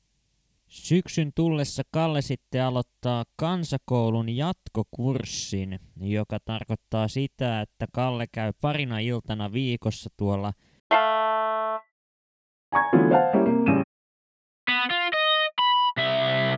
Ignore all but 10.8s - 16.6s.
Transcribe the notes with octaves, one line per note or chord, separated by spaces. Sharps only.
A3 F5 A5
G#5 A#5 C#6 G#6
D3 E3 F#3 A3 B3 F4
C5 F5 F#5 A5
G3 A#3 C#4 E4 G4
C3 A#3
A1 C#3 G3 D#7 E7
B3
F4
D#5
B5
C2 E5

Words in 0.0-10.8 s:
Syksyn tullessa Kalle sitten aloittaa kansakoulun jatkokurssin, joka tarkoittaa sitä, että Kalle käy parina iltana viikossa tuolla